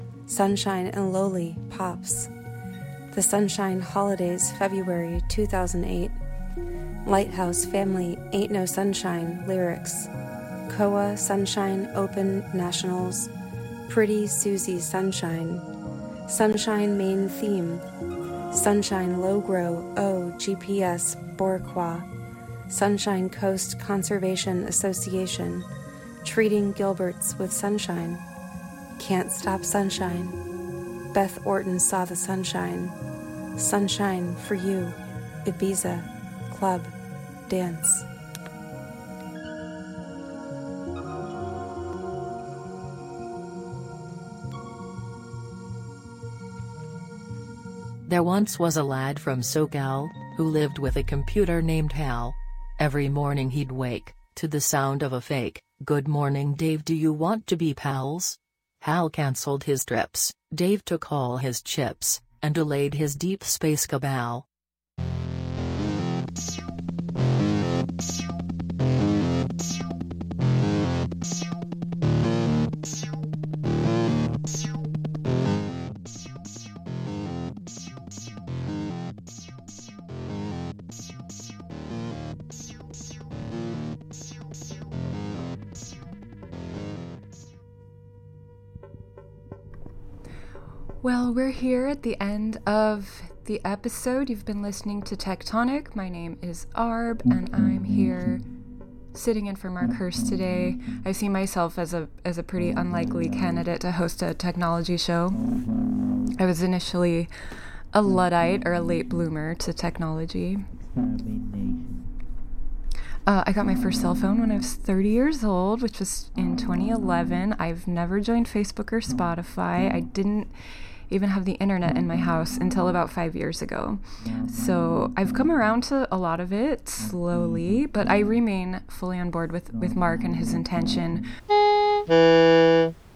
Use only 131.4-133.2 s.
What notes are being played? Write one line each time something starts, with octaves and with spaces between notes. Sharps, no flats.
G#4
E3